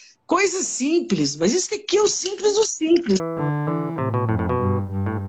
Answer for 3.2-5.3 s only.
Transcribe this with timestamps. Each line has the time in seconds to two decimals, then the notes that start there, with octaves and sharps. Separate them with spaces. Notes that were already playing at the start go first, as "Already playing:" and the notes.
Already playing: E3
3.37 D3
3.67 D3 E3
3.98 A2 C3
4.14 B2
4.29 F2 A2
4.39 A2
4.49 B2
4.60 G2
4.91 G2
5.06 A2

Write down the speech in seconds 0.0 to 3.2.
coisas simples, mas isso aqui é o simples do simples.